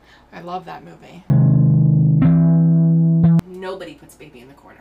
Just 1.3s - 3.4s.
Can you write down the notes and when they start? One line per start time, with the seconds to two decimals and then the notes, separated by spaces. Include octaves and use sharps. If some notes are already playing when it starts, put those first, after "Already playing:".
Already playing: C3 D#3 G#3 C4
2.22 E3 C4
3.23 E3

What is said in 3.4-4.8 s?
Nobody puts baby in the corner.